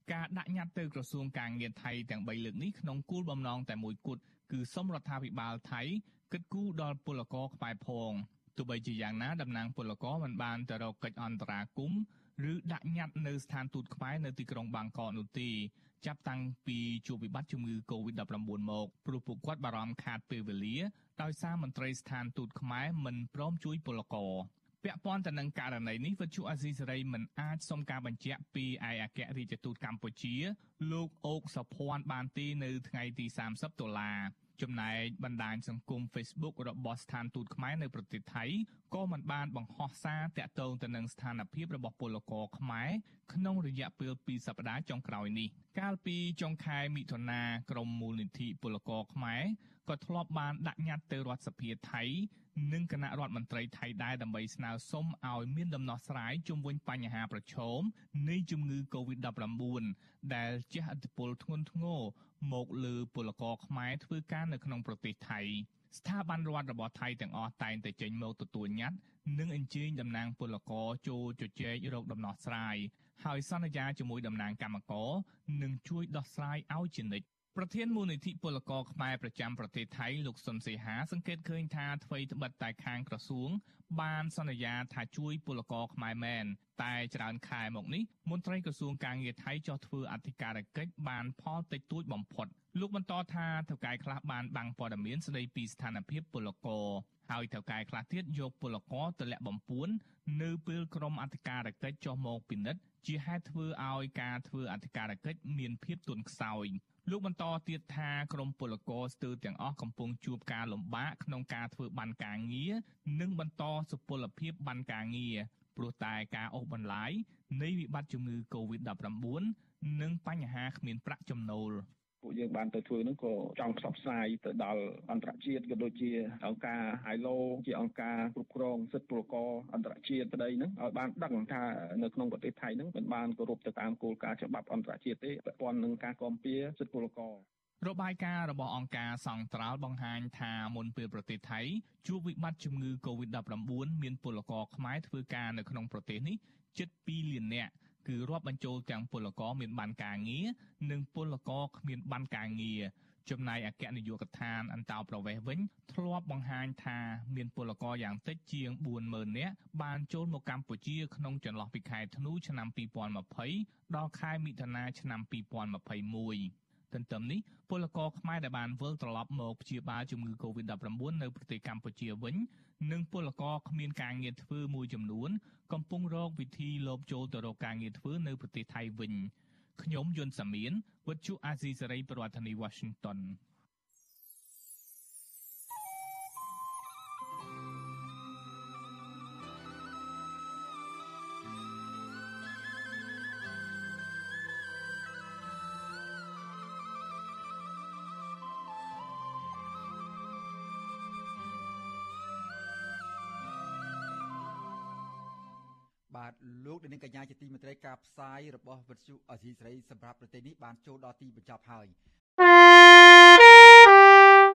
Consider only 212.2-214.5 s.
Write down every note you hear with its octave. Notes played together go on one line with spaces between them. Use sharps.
F4
A#4
G4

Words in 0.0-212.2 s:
ការដាក់ញត្តិទៅក្រសួងការងារថៃទាំង3លើកនេះក្នុងគោលបំណងតែមួយគត់ គឺសូមរដ្ឋាភិបាលថៃគិតគូរដល់ពលករខ្មែរផងទោះបីជាយ៉ាងណាតំណាងពលករមិនបានទៅរកកិច្ចអន្តរាគមន៍ឬដាក់ញត្តិនៅស្ថានទូតខ្មែរនៅទីក្រុងបាងកកនោះទេចាប់តាំងពី ជួបវិបត្តិជំងឺ Covid-19 មកព្រោះពួកគាត់បារម្ភខាតពេលវេលាដោយសារមន្ត្រីស្ថានទូតខ្មែរមិនព្រមជួយពលករពាក់ព័ន្ធទៅនឹងករណីនេះវិទ្យុអាស៊ីសេរីមិនអាចសុំការបញ្ជាក់ពីឯកអគ្គរដ្ឋទូតកម្ពុជា លោកអូកសុភ័ណ្ឌបានទេនៅថ្ងៃទី30តុលា ចំណែកបណ្ដាញសង្គម Facebook របស់ស្ថានទូតខ្មែរនៅប្រទេសថៃ ក៏មិនបានបង្ហោះសារតាក់ទងទៅនឹងស្ថានភាពរបស់ពលករខ្មែរ ក្នុងរយៈពេល2សប្តាហ៍ចុងក្រោយនេះ កាលពីចុងខែមិថុនាក្រមមូលនិធិពលករខ្មែរក៏ធ្លាប់បានដាក់ញត្តិទៅរដ្ឋសភាថៃនិងគណៈរដ្ឋមន្ត្រីថៃដែរដើម្បីស្នើសុំឲ្យមានដំណោះស្រាយជុំវិញបញ្ហាប្រឈម នៃជំងឺ Covid-19 ដែលជះឥទ្ធិពលធ្ងន់ធ្ងរមកលើពលករខ្មែរធ្វើការនៅក្នុងប្រទេសថៃស្ថាប័នរដ្ឋរបស់ថៃទាំងអស់តែងតែចេញមកទទួលញត្តិនិងអញ្ជើញតំណាងពលករចូលជជែករកដំណោះស្រាយហើយសន្យាជាមួយតំណាងកម្មករនឹងជួយដោះស្រាយឲ្យជានិច្ចប្រធានមូលនិធិពលករខ្មែរប្រចាំប្រទេសថៃលោកសុនសេហាសង្កេតឃើញថាអ្វីត្បិតតែខាងក្រសួងបានសន្យាថាជួយពលករខ្មែរមែនតែច្រើនខែមកនេះមន្ត្រីក្រសួងការងារថៃចោះធ្វើអធិការកិច្ចបានផលតិចតួចបំផុតលោកបន្តថាថៅកែខ្លះបានបាំងព័ត៌មានស្ដីពីស្ថានភាពពលករហើយថៅកែខ្លះទៀតយកពលករទៅលាក់បំពួននៅពេលក្រុមអធិការកិច្ចចុះមកពិនិត្យ ជាហេតុធ្វើឲ្យការធ្វើអធិការកិច្ចមានភាពទន់ខ្សោយលោកបន្តទៀតថាក្រមពលករស្ទើរទាំងអស់កំពុងជួបការលំបាកក្នុងការធ្វើបានការងារនិងបន្តសុពលភាពបានការងារព្រោះតែការអូសបន្លាយ នៃវិបត្តិជំងឺ Covid-19 និងបញ្ហាគ្មានប្រាក់ចំណូលពួកយើងបានទៅធ្វើហ្នឹងក៏ចង់ផ្សព្វផ្សាយទៅដល់អន្តរជាតិក៏ដូចជាអង្គការ ILO ជាអង្គការគ្រប់គ្រងសិទ្ធិពលករអន្តរជាតិប្តីហ្នឹងឲ្យបានដឹងថា នៅក្នុងប្រទេសថៃហ្នឹងមិនបានគោរពទៅតាមគោលការណ៍ច្បាប់អន្តរជាតិទេពាក់ព័ន្ធនឹងការគាំពៀសិទ្ធិពលកររបាយការណ៍របស់អង្គការសង្ត្រាល់បង្ហាញថាមុនពេលប្រទេសថៃ ជួបវិបត្តិជំងឺ Covid-19 មានពលករខ្មែរធ្វើការនៅក្នុងប្រទេសនេះ ជិត2លាននាក់ គឺរាប់បញ្ចូលទាំងពលករមានបានការងារនិងពលករគ្មានបានការងារចំណែកអគ្គនាយកដ្ឋានអន្តោប្រវេសន៍វិញធ្លាប់បង្ហាញថាមានពលករយ៉ាងតិចជាង 40000នាក់បានចូលមកកម្ពុជាក្នុងចន្លោះពីខែធ្នូឆ្នាំ 2020ដល់ខែមិថុនាឆ្នាំ2021 ទន្ទឹមនេះ ពលករខ្មែរដែលបានវិលត្រឡប់មកព្យាបាលជំងឺ Covid-19 នៅប្រទេសកម្ពុជាវិញ និងពលករគ្មានការងារធ្វើមួយចំនួនកំពុងរកវិធីលបចូលទៅរកការងារធ្វើនៅប្រទេសថៃវិញខ្ញុំយុនសាមៀន វិទ្យុអាស៊ីសេរីប្រធានាធិបតី Washington បាទលោកនាងកញ្ញាជាទីមេត្រីការផ្សាយរបស់វិទ្យុអសីសេរីសម្រាប់ប្រទេសនេះបានចូលដល់ទីបញ្ចប់ហើយ